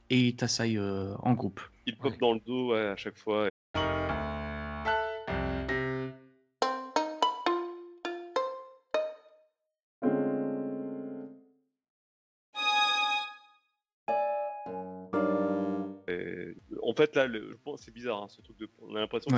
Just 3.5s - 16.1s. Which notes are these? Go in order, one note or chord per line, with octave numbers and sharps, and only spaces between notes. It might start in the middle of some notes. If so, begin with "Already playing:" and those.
F1 D#4 A#4 C#6 F#7
D2
A4 E5 A5 F#6
C2 F2
C3 A#6
C4
D#4
B5
F4
F4
C5
D#5
D3 G#3 A3 C4 C#4 F4
G#5 D#6
D5 E5 G#5
F#2
G2 F#3 D#4 A#4 D5 F5 D6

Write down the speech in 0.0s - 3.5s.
et ils t'assaillent en groupe. Il pop Ouais. dans le dos ouais, à chaque fois.